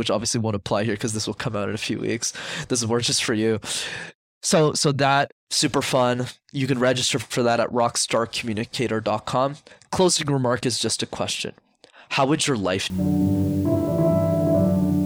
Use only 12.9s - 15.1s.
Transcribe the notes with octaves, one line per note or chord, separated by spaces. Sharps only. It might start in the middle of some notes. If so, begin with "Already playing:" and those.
Already playing: F#2
D3
G2
D3
A2 E4
E4
E3 D4
E4
G2
D3
E4
F#2 D4
D3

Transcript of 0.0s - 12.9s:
which obviously won't apply here because this will come out in a few weeks. This is more just for you. So so that super fun. You can register for that at rockstarcommunicator.com. Closing remark is just a question. How would your life